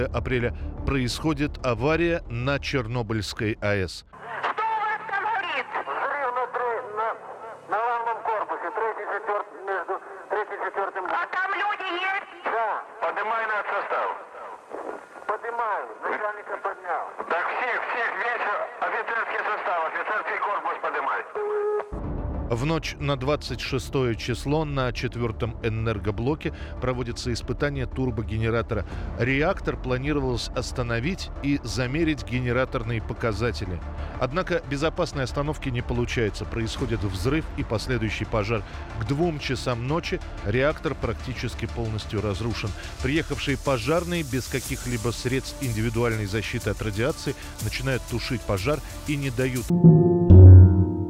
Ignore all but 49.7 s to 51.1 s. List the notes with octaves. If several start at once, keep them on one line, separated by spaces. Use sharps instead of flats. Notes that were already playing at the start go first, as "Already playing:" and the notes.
Already playing: F3
F3
F#2 D#4